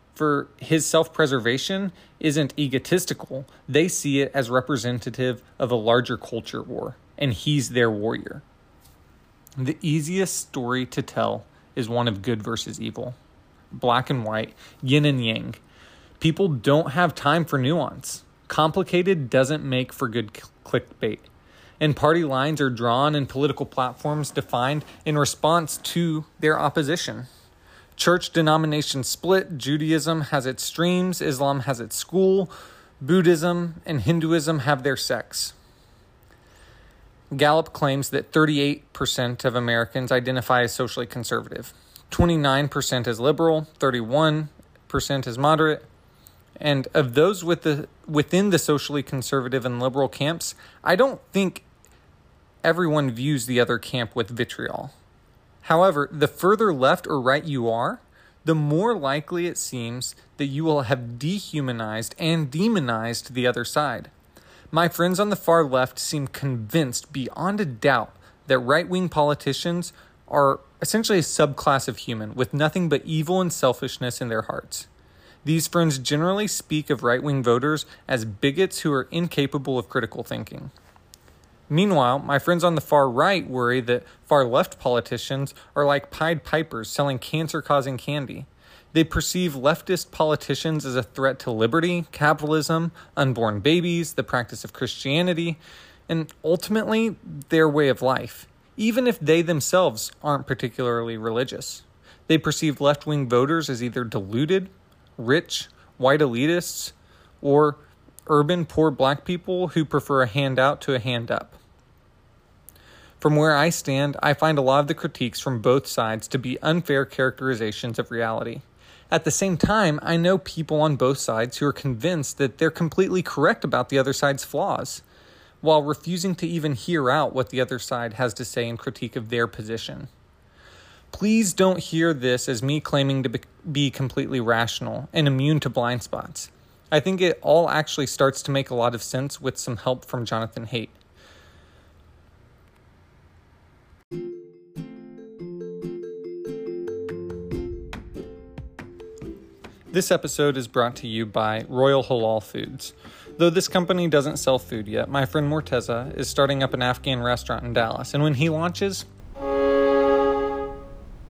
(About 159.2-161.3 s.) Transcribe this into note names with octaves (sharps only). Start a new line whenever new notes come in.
C#4 G#4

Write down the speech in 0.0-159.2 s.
for his self preservation isn't egotistical. They see it as representative of a larger culture war, and he's their warrior. The easiest story to tell is one of good versus evil, black and white, yin and yang. People don't have time for nuance. Complicated doesn't make for good clickbait. And party lines are drawn and political platforms defined in response to their opposition. Church denomination split, Judaism has its streams, Islam has its school, Buddhism and Hinduism have their sects. Gallup claims that 38% of Americans identify as socially conservative, 29% as liberal, 31% as moderate, and of those with the within the socially conservative and liberal camps, I don't think everyone views the other camp with vitriol. However, the further left or right you are, the more likely it seems that you will have dehumanized and demonized the other side. My friends on the far left seem convinced beyond a doubt that right wing politicians are essentially a subclass of human with nothing but evil and selfishness in their hearts. These friends generally speak of right wing voters as bigots who are incapable of critical thinking. Meanwhile, my friends on the far right worry that far left politicians are like Pied Pipers selling cancer causing candy. They perceive leftist politicians as a threat to liberty, capitalism, unborn babies, the practice of Christianity, and ultimately their way of life, even if they themselves aren't particularly religious. They perceive left wing voters as either deluded, rich, white elitists, or urban poor black people who prefer a handout to a hand up. From where I stand, I find a lot of the critiques from both sides to be unfair characterizations of reality. At the same time, I know people on both sides who are convinced that they're completely correct about the other side's flaws, while refusing to even hear out what the other side has to say in critique of their position. Please don't hear this as me claiming to be completely rational and immune to blind spots. I think it all actually starts to make a lot of sense with some help from Jonathan Haidt. This episode is brought to you by Royal Halal Foods. Though this company doesn't sell food yet, my friend Morteza is starting up an Afghan restaurant in Dallas, and when he launches,